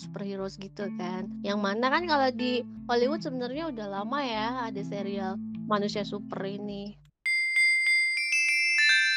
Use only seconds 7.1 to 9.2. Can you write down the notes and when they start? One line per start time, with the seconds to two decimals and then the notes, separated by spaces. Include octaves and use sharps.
7.26 C7
7.56 C7
7.87 C7
8.17 D7
8.32 E7
8.49 D7
8.78 A6
8.89 G6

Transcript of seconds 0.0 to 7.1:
superhero gitu kan. Yang mana kan kalau di Hollywood sebenarnya udah lama ya ada serial manusia super ini